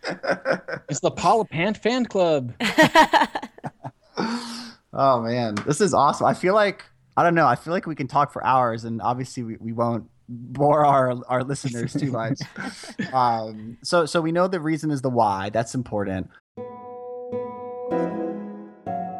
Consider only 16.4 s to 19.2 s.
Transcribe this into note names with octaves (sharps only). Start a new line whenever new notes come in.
B3
B3
F3 B3 C4 E4 F#4 D#5
G#3
F#3 F5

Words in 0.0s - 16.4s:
it's the Paula Pant fan club. oh man, this is awesome. I feel like I don't know. I feel like we can talk for hours, and obviously we, we won't bore our our listeners too much. um, so so we know the reason is the why. That's important.